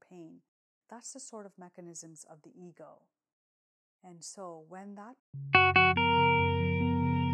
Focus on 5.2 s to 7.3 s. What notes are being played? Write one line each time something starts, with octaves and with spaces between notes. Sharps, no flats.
C#3
F#2 F#4
F3 F#4
B3 A#4
C#3
F#2
F3
B3
C#3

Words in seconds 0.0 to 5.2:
pain. That's the sort of mechanisms of the ego. And so, when that